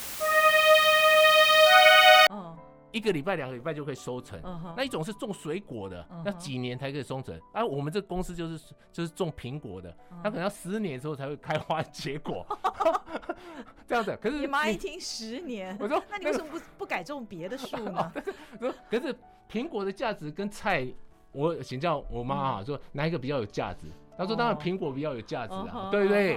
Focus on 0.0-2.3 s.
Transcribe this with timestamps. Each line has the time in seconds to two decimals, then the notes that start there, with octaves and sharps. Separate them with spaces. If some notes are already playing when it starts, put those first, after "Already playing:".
0.20 D#5
1.15 D#5
1.65 F#5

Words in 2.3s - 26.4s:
嗯。一个礼拜、两个礼拜就可以收成，那一种是种水果的，要几年才可以收成。而我们这公司就是就是种苹果的，它可能要十年之后才会开花结果，这样子。可是你妈一听十年，我说那你为什么不不改种别的树呢？可是苹果的价值跟菜，我请教我妈啊，说哪一个比较有价值？她说当然苹果比较有价值啊，对不对？